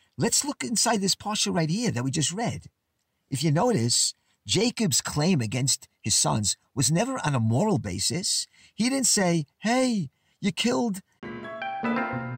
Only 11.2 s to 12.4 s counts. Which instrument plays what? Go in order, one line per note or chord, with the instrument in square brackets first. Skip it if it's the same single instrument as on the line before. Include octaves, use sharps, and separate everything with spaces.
[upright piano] C#2 A#2 B6
E5 C#6 G#6
[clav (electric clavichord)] G5
[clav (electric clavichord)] D2 B3 E5 [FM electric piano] A#3 [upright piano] A4 B4
[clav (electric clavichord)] C4 F4 [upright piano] A#5 B5 F6
[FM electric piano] B2